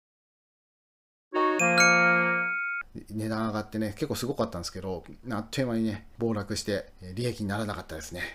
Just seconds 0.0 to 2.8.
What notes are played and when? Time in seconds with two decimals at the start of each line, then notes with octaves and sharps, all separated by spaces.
1.34 D#4 F#4 C#5
1.59 F3 A#3 D#7
1.78 F6 C#7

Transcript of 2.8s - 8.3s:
値段上がってね、結構すごかったんですけど、あっという間にね、暴落して、利益にならなかったですね。